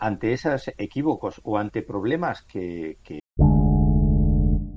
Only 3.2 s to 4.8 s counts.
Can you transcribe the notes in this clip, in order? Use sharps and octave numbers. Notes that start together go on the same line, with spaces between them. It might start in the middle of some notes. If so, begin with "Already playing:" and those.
F1 D2 D3 G#3